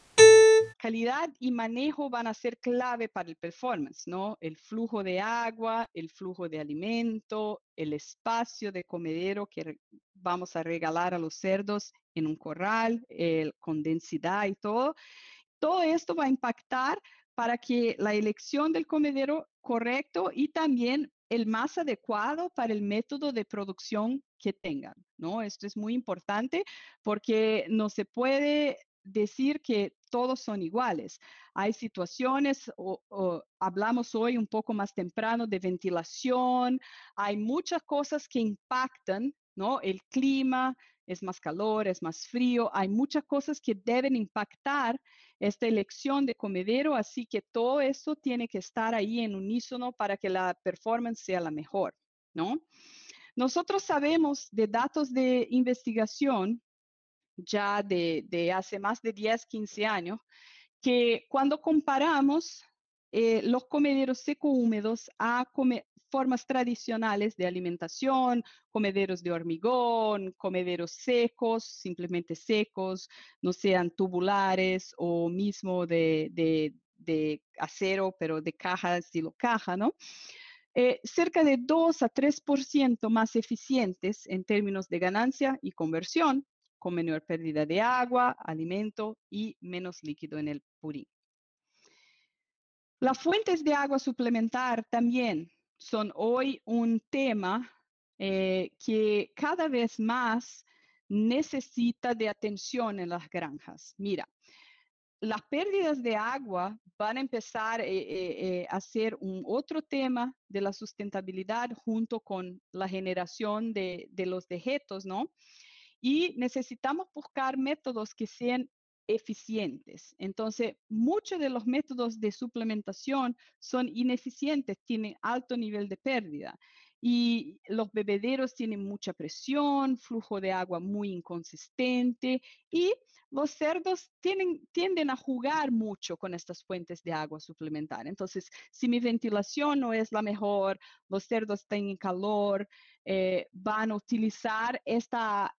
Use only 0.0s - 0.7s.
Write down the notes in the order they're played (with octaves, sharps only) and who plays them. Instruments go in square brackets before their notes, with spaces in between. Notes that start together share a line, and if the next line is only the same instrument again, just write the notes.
[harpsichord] A4